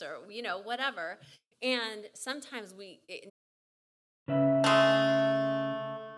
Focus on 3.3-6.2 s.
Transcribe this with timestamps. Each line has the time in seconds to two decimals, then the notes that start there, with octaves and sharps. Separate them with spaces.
4.28 C#3 B4 E5
4.64 G#3 A3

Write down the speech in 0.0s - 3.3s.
or you know, whatever. And sometimes we it